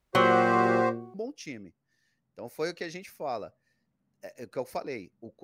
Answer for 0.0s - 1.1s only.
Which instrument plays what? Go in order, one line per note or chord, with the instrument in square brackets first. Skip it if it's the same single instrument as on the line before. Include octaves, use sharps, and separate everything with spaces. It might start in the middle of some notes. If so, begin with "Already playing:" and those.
[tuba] A#2 [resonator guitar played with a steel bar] F#3 [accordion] F#4 G4 C5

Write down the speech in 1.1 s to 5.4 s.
bom time. Então, foi o que a gente fala. É, é o que eu falei. O,